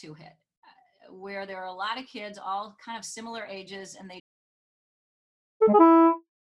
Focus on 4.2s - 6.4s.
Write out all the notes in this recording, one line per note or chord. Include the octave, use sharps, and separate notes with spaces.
A4
G#3
G#4
E4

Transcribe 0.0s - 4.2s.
to it uh, where there are a lot of kids all kind of similar ages and they